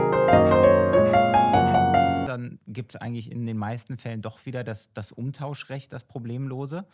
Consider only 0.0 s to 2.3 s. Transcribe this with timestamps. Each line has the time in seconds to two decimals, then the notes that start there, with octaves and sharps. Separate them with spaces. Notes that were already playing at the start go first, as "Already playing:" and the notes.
Already playing: C3 D#3 F#3 G#4 A#4
0.13 C5
0.28 F5
0.33 F#2 D#3 F#3 A#3 D#5
0.51 C5
0.63 C#5
0.93 A#2 G#3 C#5
1.13 F5
1.34 G#5
1.53 F#2 C#3 F3 A#3 F#5
1.74 F#5
1.94 F5